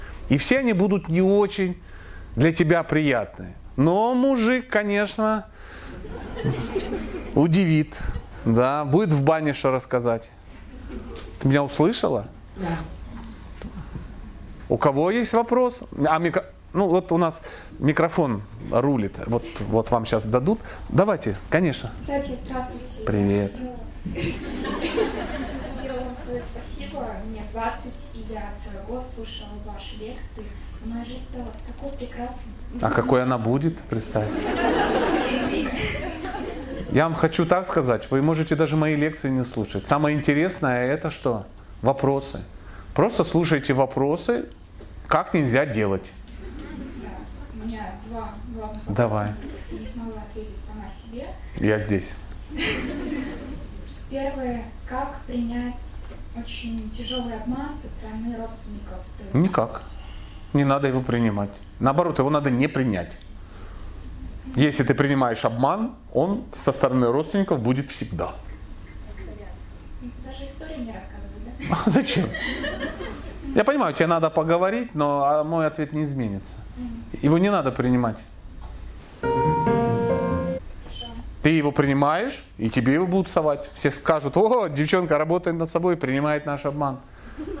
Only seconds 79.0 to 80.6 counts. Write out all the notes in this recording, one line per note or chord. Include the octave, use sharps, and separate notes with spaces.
C2 C3 A#4
C3
D#2 D#3
C2 C3 A#3
A#1 A#2
F2 C5
F2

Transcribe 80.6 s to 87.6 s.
Ты его принимаешь, и тебе его будут совать. Все скажут, о, девчонка работает над собой, принимает наш обман.